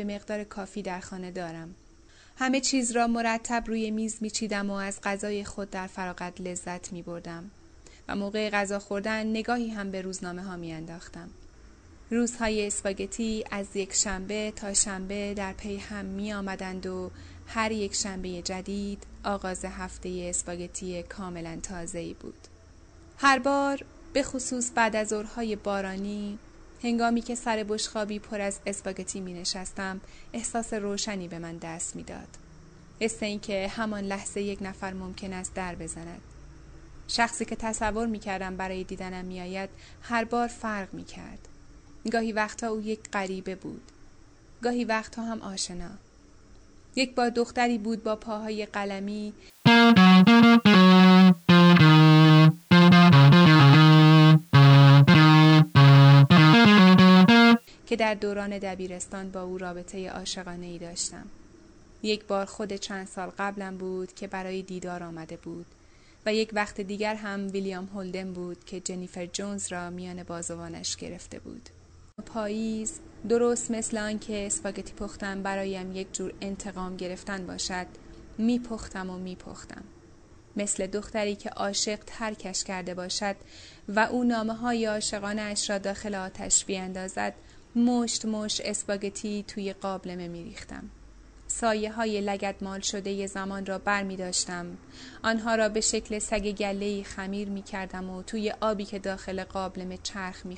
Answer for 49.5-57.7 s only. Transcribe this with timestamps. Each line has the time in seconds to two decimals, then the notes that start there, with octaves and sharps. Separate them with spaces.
49.67 A#3
49.97 F#3
50.28 A#3
50.43 A#3
50.66 G#3
50.73 F#3
51.50 F3
51.80 D#3
52.72 F3
52.92 F3
53.12 C#3
53.32 F3
53.46 D#3
53.60 C#3
53.73 D#3
54.54 C#3
55.08 F3
55.15 D#3
55.76 C#3
56.31 F3
56.38 D#3
56.53 A#3
56.66 G#3
56.77 F#3
56.99 F#3
57.29 A#3